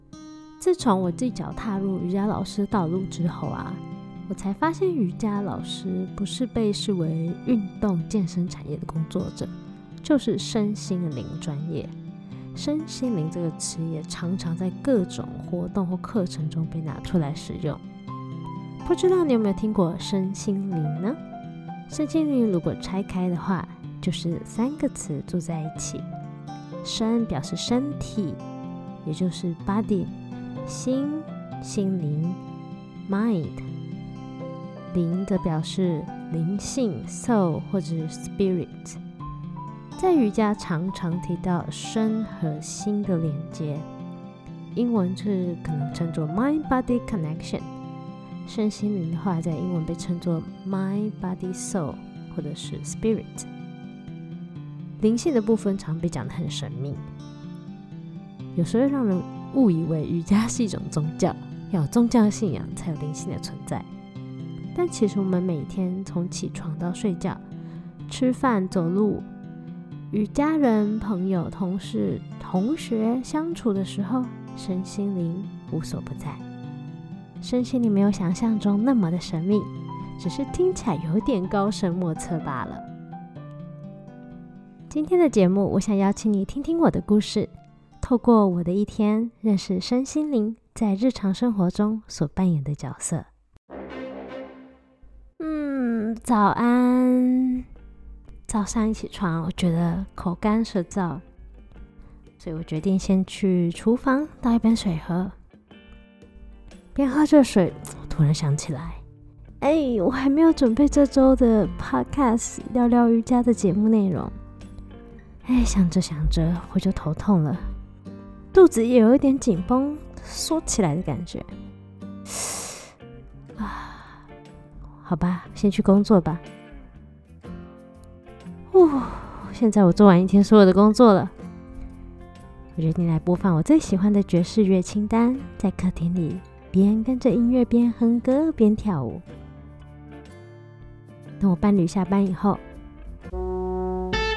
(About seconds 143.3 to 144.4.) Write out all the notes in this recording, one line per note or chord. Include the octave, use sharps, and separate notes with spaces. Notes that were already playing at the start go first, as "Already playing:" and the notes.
B1 F#3
G#1 A4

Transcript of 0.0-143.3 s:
自从我一脚踏入瑜伽老师道路之后啊，我才发现瑜伽老师不是被视为运动健身产业的工作者，就是身心灵专业。身心灵这个词也常常在各种活动或课程中被拿出来使用。不知道你有没有听过身心灵呢？身心灵如果拆开的话，就是三个词组在一起。身表示身体，也就是 body；心心灵 mind；灵则表示灵性 soul 或者是 spirit。在瑜伽常常提到身和心的连接，英文是可能称作 mind body connection。身心灵的话，在英文被称作 mind body soul 或者是 spirit。灵性的部分常被讲得很神秘，有时候让人误以为瑜伽是一种宗教，要有宗教信仰才有灵性的存在。但其实我们每天从起床到睡觉、吃饭、走路，与家人、朋友、同事、同学相处的时候，身心灵无所不在。身心灵没有想象中那么的神秘，只是听起来有点高深莫测罢了。今天的节目，我想邀请你听听我的故事，透过我的一天，认识身心灵在日常生活中所扮演的角色。嗯，早安。早上一起床，我觉得口干舌燥，所以我决定先去厨房倒一杯水喝。边喝着水，我突然想起来，哎，我还没有准备这周的 Podcast 聊聊瑜伽的节目内容。哎，想着想着，我就头痛了，肚子也有一点紧绷、缩起来的感觉。啊，好吧，先去工作吧。哦，现在我做完一天所有的工作了，我决定来播放我最喜欢的爵士乐清单，在客厅里边跟着音乐边哼歌边跳舞。等我伴侣下班以后，